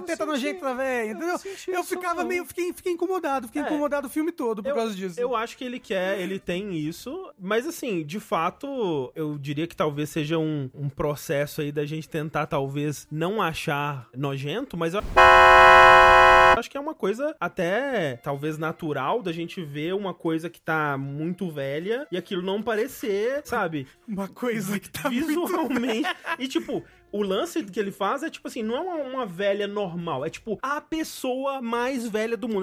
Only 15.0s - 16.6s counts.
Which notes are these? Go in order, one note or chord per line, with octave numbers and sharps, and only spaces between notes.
F#4 C5 E5 G#5 B5